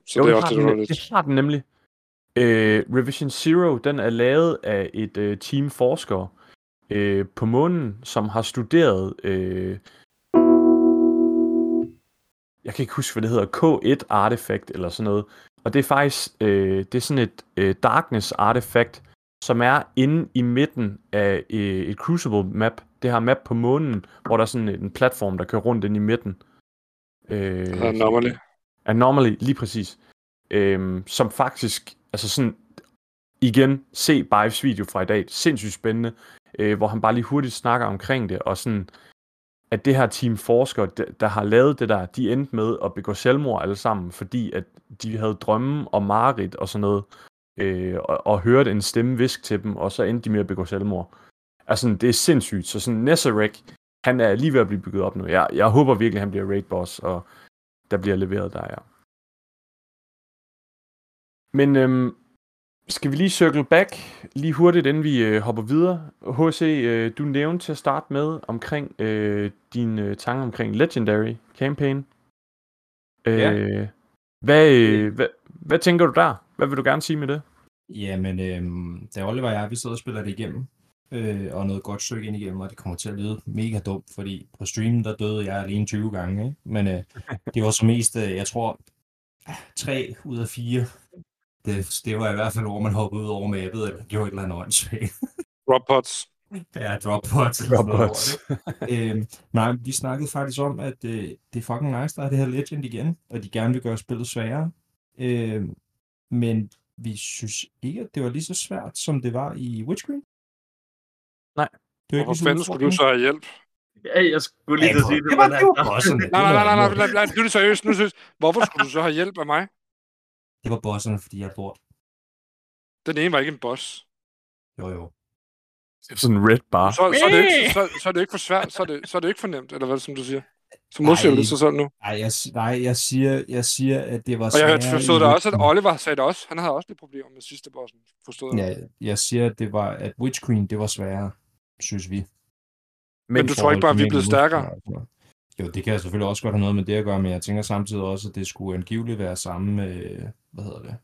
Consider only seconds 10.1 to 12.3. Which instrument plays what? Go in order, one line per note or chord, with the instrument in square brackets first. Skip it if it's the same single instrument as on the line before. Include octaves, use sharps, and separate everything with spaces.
[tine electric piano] B3 E4 F#4